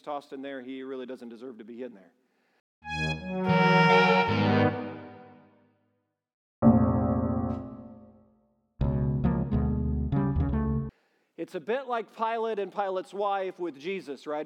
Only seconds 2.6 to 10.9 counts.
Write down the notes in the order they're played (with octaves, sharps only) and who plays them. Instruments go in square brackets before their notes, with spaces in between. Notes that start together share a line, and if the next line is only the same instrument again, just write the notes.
[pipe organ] D#2 G#5
F#3
[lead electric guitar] E3 [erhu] A#4
[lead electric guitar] F5 G#5
[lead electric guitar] G#2 [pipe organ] D#3 G3 B3
[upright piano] F1 A#1
[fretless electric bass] C#2 B2
C#2 F3 A#3
D2 B2 G#3
C#3 G3
D#2 C#3
C#2 A3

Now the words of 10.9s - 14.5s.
It's a bit like Pilate and Pilate's wife with Jesus, right?